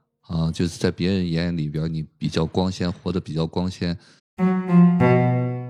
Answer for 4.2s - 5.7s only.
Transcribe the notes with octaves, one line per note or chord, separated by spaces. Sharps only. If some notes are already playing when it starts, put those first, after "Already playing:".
F#3
F3
B2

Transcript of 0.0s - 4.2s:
啊，就是在别人眼里边你比较光鲜，活得比较光鲜，